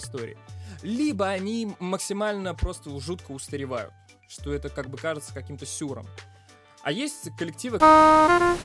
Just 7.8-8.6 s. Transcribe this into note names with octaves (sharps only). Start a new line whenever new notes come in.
D#4
F4
F4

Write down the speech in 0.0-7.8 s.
истории. Либо они максимально просто жутко устаревают, что это как бы кажется каким-то сюром. А есть коллективы,